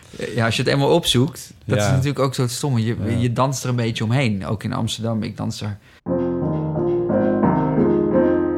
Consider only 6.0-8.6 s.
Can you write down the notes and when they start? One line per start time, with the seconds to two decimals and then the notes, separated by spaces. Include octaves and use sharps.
6.06 F2 C3 F3 C4
6.41 F1 D#2 D#3
6.75 A#1 A#2 F3
7.09 G#1 G#2 F3 C4 D#4
7.43 C2 C3 D#3 C4
7.77 F2 F3 G#3 D#4
8.11 F2 F3 C4 D#4